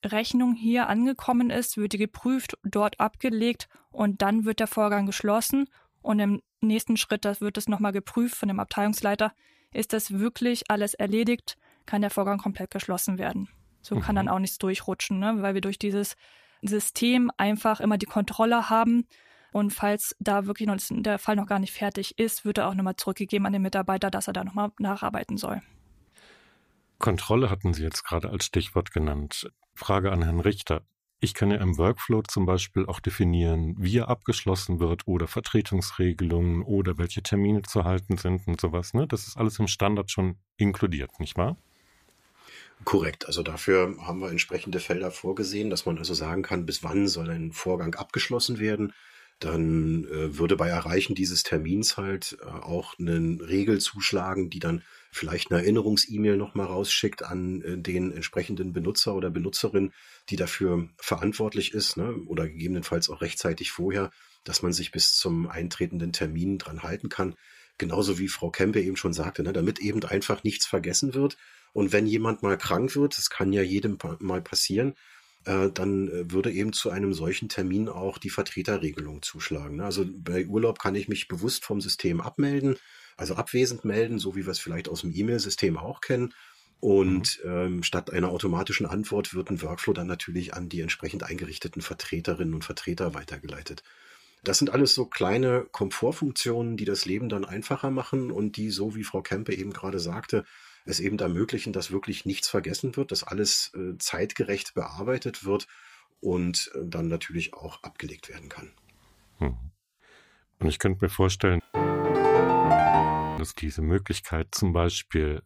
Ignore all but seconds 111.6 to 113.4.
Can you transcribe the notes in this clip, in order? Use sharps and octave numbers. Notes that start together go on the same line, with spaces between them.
G2 D3 F3 A4
F2 D#3 A4
G4
A4
C2 C3 F3 A#4
A5
D#2 D#3
F5
G5
A5
D#2 D#3 A#5